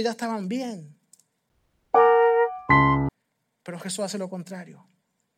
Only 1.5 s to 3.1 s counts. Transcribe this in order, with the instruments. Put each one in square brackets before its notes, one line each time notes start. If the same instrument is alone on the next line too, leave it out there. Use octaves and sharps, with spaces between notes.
[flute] A#4 [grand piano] F#5 G#5 D6
[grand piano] C#2 A5 B6 [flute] C6